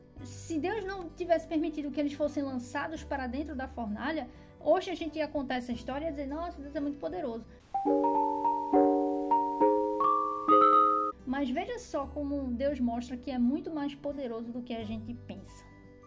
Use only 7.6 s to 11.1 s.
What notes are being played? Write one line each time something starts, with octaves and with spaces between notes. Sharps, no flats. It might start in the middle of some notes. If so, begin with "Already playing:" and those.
G5
D4 G4 A#4 C#5 G#5
A#5
A5
A#5
D4 G4 A#4 C#5 F#5
A#5
D#4 G#4 C5 A#5
C#6
D6
D#4 G#4 C5 D#6
E6
D#6